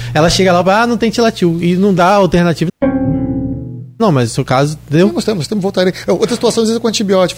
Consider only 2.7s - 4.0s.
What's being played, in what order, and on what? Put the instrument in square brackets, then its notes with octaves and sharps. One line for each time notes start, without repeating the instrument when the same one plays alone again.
[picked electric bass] D1 C4 C#4
[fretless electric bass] B2 D3 E3